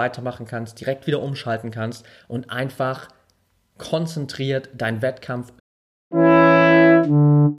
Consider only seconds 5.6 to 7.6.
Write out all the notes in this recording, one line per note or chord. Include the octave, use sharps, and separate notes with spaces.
E3 C#4 E4
D3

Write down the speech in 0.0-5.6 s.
weitermachen kannst, direkt wieder umschalten kannst und einfach konzentriert deinen Wettkampf